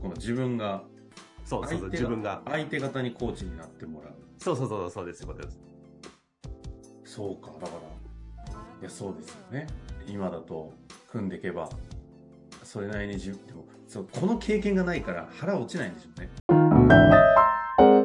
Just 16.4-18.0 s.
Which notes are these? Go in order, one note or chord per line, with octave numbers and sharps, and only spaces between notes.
D#3 F4
D2 B2
G#1 D3 E3 E5 G6
C#5 D#5 E5 D#6 A6
A#5 C6 E6
G#3 C4 A#4 D5 F#5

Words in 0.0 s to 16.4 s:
この自分が、そうそうそう、自分が。相手方にコーチになってもらう。そうそうそう、そうです、そうです。そうか、だから。いや、そうですよね。今だと、組んでいけば、それなりに自分、でも、そう、この経験がないから腹落ちないんでしょうね。